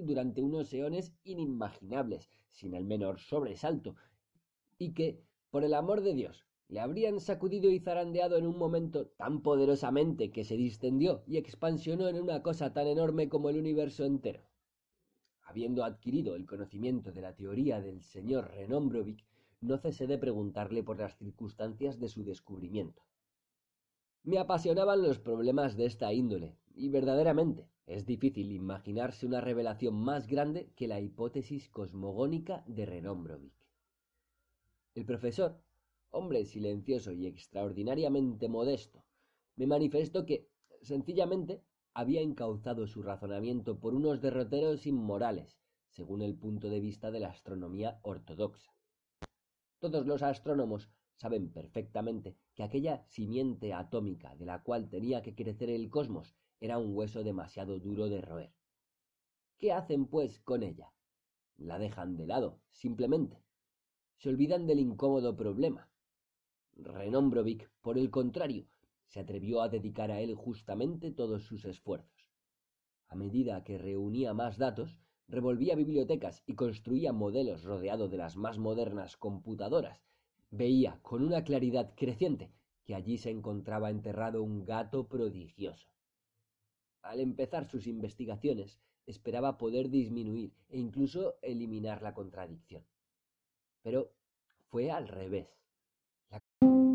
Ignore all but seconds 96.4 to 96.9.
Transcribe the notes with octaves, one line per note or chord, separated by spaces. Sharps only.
C4